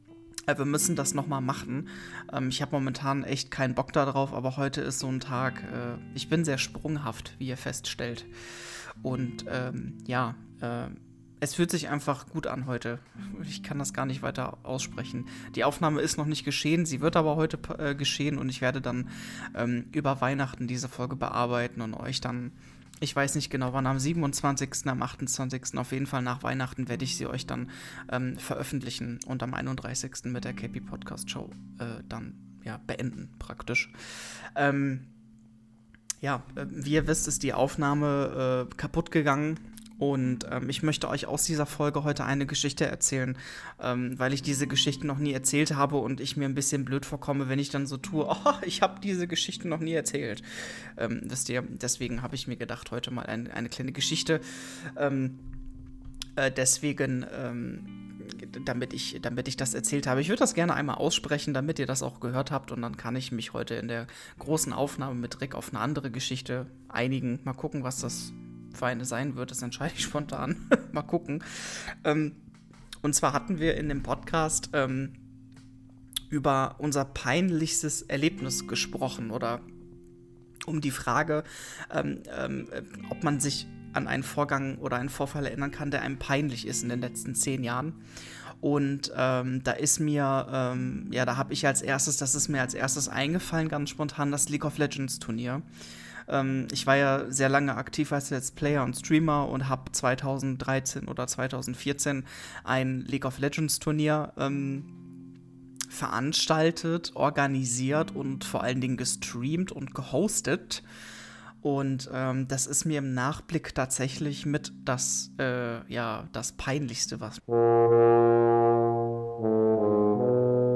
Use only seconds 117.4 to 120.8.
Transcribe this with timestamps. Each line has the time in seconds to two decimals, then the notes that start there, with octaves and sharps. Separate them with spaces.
117.50 A#2
117.88 A#2
119.40 A2
119.78 G#2
120.16 B2